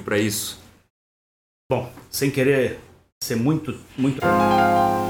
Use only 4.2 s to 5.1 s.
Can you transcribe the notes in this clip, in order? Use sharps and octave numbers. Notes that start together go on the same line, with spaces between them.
G#2 F3 C4 F5
G#5
G5
F5
G5